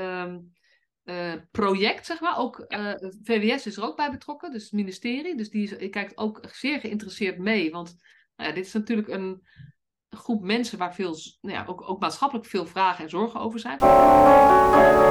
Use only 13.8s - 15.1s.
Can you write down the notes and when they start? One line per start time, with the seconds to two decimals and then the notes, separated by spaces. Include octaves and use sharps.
13.81 D3 F#3 A3 C4
14.03 D4
14.26 C#4
14.49 F#4
14.73 D3 F#3 A3 G#4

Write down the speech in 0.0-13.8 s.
samenwerkingsproject, zeg maar. Ook eh, VWS is er ook bij betrokken, dus het ministerie. Dus die kijkt ook zeer geïnteresseerd mee. Want nou ja, dit is natuurlijk een groep mensen waar veel, nou ja, ook, ook maatschappelijk veel vragen en zorgen over zijn.